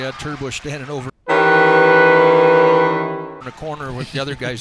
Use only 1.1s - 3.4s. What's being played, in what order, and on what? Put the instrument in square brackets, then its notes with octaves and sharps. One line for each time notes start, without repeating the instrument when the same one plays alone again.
[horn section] D#3 E3 C#4 G4 B4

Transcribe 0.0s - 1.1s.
Uh, Turbush standing over